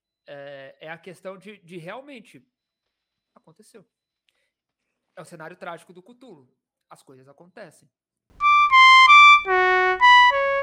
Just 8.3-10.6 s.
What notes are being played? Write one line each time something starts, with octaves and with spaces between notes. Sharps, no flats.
D6
C6
D6
F#4
B5
C#5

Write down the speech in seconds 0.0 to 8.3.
É, é a questão de, de realmente. Aconteceu. É o cenário trágico do Cthulhu. As coisas acontecem.